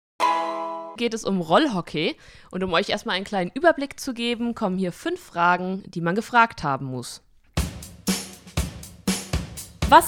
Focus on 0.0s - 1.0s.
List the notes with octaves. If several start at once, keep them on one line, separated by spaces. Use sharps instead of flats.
E3 G#3 B5